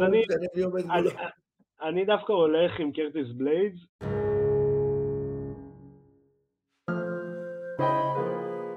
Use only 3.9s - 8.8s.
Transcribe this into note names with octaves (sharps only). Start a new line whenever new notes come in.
F#1 C#2 G#2
F3 A3 C5 F6
C#3 E4 C5 C#5 D#5 G5 B5
F3 A#3 G#4 B4